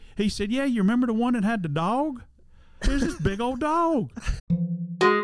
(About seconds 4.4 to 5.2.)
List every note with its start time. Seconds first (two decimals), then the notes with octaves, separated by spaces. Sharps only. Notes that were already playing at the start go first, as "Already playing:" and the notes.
4.50 E3 F3
5.01 G#3 F#4